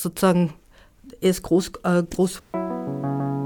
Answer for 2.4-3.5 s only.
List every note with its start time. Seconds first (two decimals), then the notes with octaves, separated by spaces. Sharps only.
2.54 F#3 E4
2.70 B3
2.87 C#3
3.04 C#3
3.20 C#3